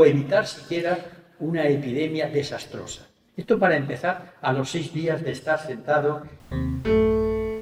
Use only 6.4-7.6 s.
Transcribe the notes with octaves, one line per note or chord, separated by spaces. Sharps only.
D#2 C3 C4
A1 F#2 A3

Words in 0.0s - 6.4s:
evitar siquiera una epidemia desastrosa. Esto para empezar a los seis días de estar sentado